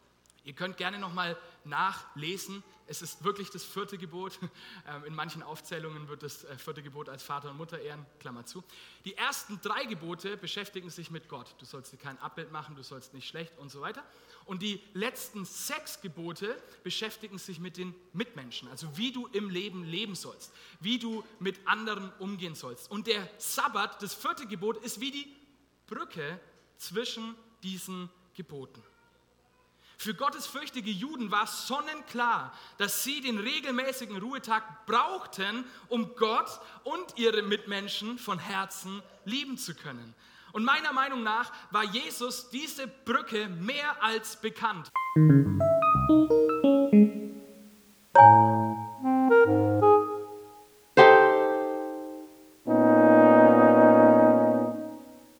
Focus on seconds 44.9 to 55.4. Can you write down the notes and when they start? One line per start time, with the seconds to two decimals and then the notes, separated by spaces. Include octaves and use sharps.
44.96 C6
45.16 D#3
45.30 C#3
45.46 G2
45.60 E5
45.82 D#6
45.95 C2
46.09 D#4
46.30 A#4
46.49 E6
46.64 C#4
46.93 G#3
48.15 A2 C#5 G#5 A#5
49.01 C4
49.30 A#4
49.46 G#2
49.82 G#4
50.97 D#4 G4 A4 C5
52.67 A#2 B3 C#4 D#4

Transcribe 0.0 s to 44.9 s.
Ihr könnt gerne nochmal nachlesen. Es ist wirklich das vierte Gebot. Ähm, in manchen Aufzählungen wird das äh, vierte Gebot als Vater und Mutter ehren, Klammer zu. Die ersten drei Gebote beschäftigen sich mit Gott. Du sollst dir kein Abbild machen, du sollst nicht schlecht und so weiter. Und die letzten sechs Gebote beschäftigen sich mit den Mitmenschen, also wie du im Leben leben sollst, wie du mit anderen umgehen sollst. Und der Sabbat, das vierte Gebot, ist wie die Brücke zwischen diesen Geboten. Für gottesfürchtige Juden war sonnenklar, dass sie den regelmäßigen Ruhetag brauchten, um Gott und ihre Mitmenschen von Herzen lieben zu können. Und meiner Meinung nach war Jesus diese Brücke mehr als bekannt.